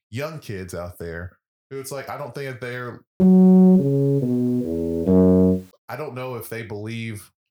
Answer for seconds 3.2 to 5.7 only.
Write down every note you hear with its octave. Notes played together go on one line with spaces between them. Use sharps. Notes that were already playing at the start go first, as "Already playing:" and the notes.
Already playing: F#3
C#3
B2
E2
F#2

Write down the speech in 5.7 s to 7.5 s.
I don't know if they believe